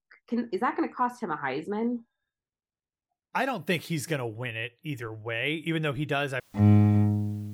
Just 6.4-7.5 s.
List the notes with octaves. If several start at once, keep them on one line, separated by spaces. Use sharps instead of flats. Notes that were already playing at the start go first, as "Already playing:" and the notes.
G#2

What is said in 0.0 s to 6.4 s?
can is that going to cost him a Heisman? I don't think he's going to win it either way, even though he does, I